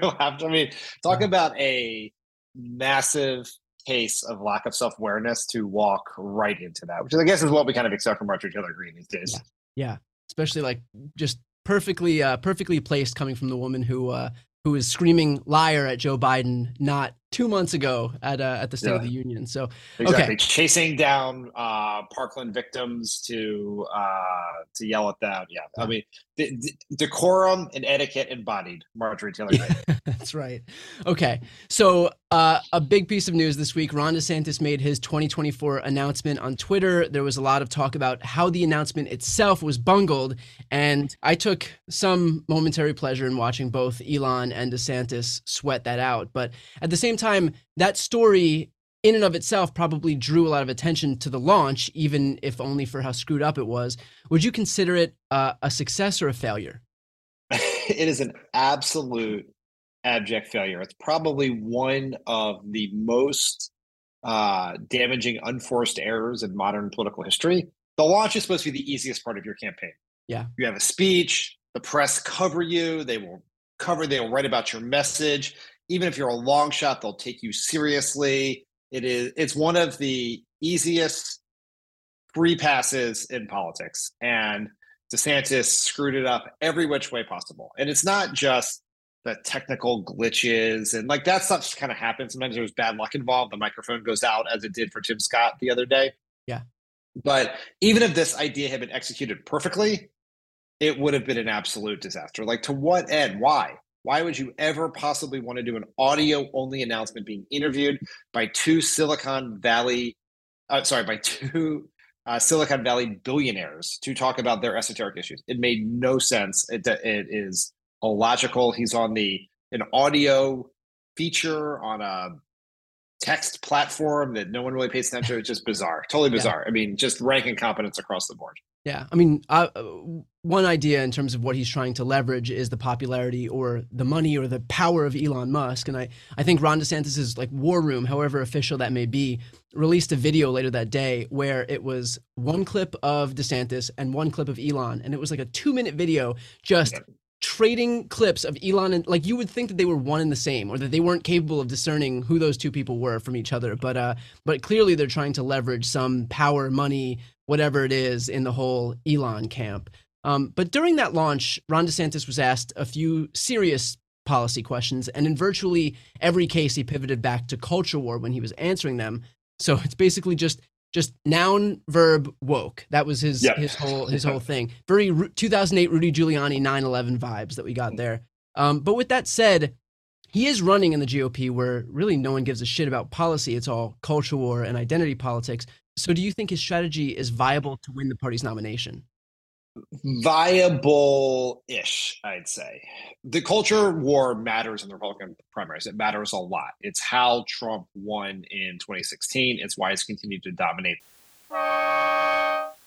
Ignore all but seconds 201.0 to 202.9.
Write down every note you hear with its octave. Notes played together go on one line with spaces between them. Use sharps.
D4 C#5 D#5 G5 C#6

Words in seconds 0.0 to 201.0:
laughter. I mean, talk about a massive case of lack of self awareness to walk right into that, which I guess is what we kind of expect from Marjorie Taylor Greene these days. Yeah, yeah. especially like just perfectly, uh, perfectly placed coming from the woman who uh, who is screaming liar at Joe Biden not two months ago at uh, at the State yeah. of the Union. So exactly okay. chasing down uh, Parkland victims to uh, to yell at them. Yeah, I mean decorum and etiquette embodied. Marjorie Taylor. That's right. Okay, so uh, a big piece of news this week: Ron DeSantis made his 2024 announcement on Twitter. There was a lot of talk about how the announcement itself was bungled, and I took some momentary pleasure in watching both Elon and DeSantis sweat that out. But at the same time, that story in and of itself probably drew a lot of attention to the launch, even if only for how screwed up it was. Would you consider it uh, a success or a failure? it is an absolute abject failure. It's probably one of the most uh, damaging unforced errors in modern political history. The launch is supposed to be the easiest part of your campaign. Yeah. You have a speech, the press cover you, they will cover, they will write about your message. Even if you're a long shot, they'll take you seriously. It is it's one of the easiest free passes in politics. And DeSantis screwed it up every which way possible. And it's not just the technical glitches and like that stuff just kind of happens. Sometimes there's bad luck involved. The microphone goes out as it did for Tim Scott the other day. Yeah. But even if this idea had been executed perfectly, it would have been an absolute disaster. Like to what end? Why? Why would you ever possibly want to do an audio only announcement being interviewed by two Silicon Valley uh, sorry, by two uh, Silicon Valley billionaires to talk about their esoteric issues. It made no sense. It, it is illogical. He's on the an audio feature on a text platform that no one really pays attention to. It's just bizarre, totally bizarre. Yeah. I mean, just rank incompetence across the board. Yeah, I mean, uh, one idea in terms of what he's trying to leverage is the popularity or the money or the power of Elon Musk, and I, I think Ron DeSantis's like war room, however official that may be, released a video later that day where it was one clip of DeSantis and one clip of Elon, and it was like a two minute video just trading clips of Elon and like you would think that they were one and the same or that they weren't capable of discerning who those two people were from each other. But uh but clearly they're trying to leverage some power money whatever it is in the whole Elon camp um, but during that launch Ron DeSantis was asked a few serious policy questions and in virtually every case he pivoted back to culture war when he was answering them. So it's basically just just noun verb woke. That was his yep. his whole his whole thing. Very 2008 rudy giuliani 9-11 vibes that we got there. Um, but with that said he is running in the gop where really no one gives a shit about policy. It's all culture war and identity politics. So do you think his strategy is viable to win the party's nomination viable ish, I'd say. The culture war matters in the Republican primaries. It matters a lot. It's how Trump won in 2016. It's why he's continued to dominate